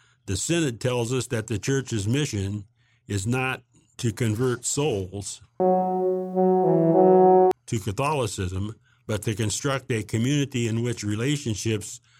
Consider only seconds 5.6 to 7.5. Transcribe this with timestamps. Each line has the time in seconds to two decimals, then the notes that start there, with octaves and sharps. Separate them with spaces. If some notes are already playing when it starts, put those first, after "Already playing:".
Already playing: F#3
6.35 F#3
6.64 E3
6.94 F#3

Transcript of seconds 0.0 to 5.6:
the Synod tells us that the church's mission is not to convert souls